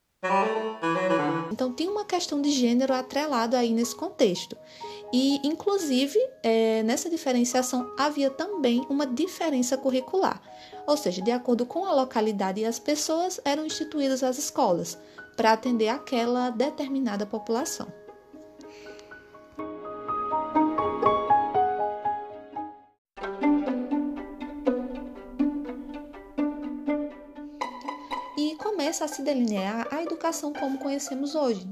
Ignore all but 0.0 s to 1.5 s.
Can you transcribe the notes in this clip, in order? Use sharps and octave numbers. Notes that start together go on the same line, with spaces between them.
F#3
G3
A3
A3
E3
F#3
E3
D3
E3